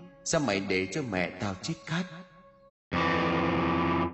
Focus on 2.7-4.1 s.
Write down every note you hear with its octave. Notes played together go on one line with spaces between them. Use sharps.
F2 E3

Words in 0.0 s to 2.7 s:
sao mày để cho mẹ tao chết khát?